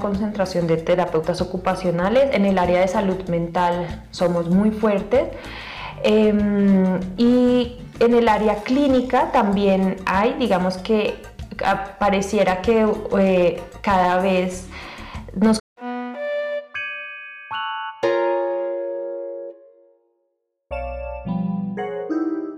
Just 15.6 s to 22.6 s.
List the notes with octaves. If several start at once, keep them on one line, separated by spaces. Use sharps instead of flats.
B3
D5
D6 G6 G#6 C#7 D#7 F#7
A5 C#6 E6 F#6 F7 F#7
F4 G#4 A#4 C#5 G#5 A#5
B1 C#5 D5 F5 A5 E7
B2 F3 G3 B3
G#4 A#4 C5 C#5 F#5
D#4 E4 G4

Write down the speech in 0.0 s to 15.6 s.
concentración de terapeutas ocupacionales. En el área de salud mental somos muy fuertes. Em, y en el área clínica también hay, digamos que pareciera que eh, cada vez nos